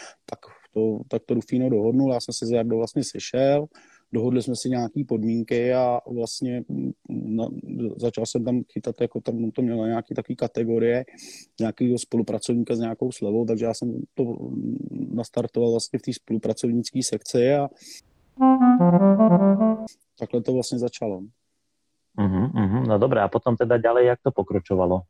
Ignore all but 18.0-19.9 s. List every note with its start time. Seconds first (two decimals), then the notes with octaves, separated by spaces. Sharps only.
18.40 C4
18.59 B3
18.80 F3
18.91 F3
18.99 G3
19.19 A3
19.29 F3
19.39 G3
19.59 A3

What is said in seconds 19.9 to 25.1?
takhle to vlastně začalo. Uh-huh, uh-huh. No dobré, a potom teda ďalej, jak to pokračovalo?